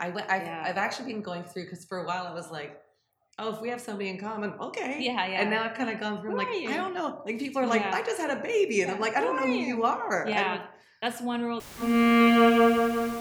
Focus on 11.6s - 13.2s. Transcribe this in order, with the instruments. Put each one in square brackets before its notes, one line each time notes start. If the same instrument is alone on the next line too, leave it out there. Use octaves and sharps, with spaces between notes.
[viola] A#3